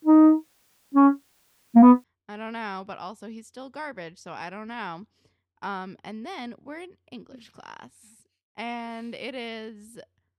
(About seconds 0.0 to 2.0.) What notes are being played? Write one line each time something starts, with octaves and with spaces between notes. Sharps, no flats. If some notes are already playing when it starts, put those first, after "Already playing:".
D#4
C#4
A#3
B3